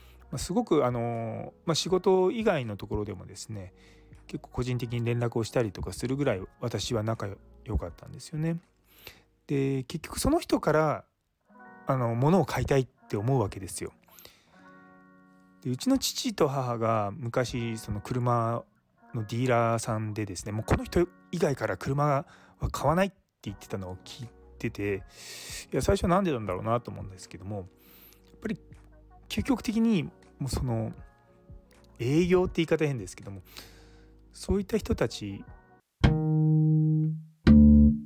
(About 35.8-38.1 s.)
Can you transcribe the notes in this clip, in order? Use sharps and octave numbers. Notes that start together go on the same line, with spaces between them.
D#3
D2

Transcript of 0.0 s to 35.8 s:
まあ、すごくあの、まあ、仕事以外のところでもですね結構個人的に連絡をしたりとかするぐらい私は仲良かったんですよね。で結局その人からあの物を買いたいって思うわけですよ。でうちの父と母が昔その車のディーラーさんでですねもうこの人以外から車は買わないって言ってたのを聞いてていや最初なんでなんだろうなと思うんですけどもやっぱり究極的にもうその営業って言い方変ですけどもそういった人たち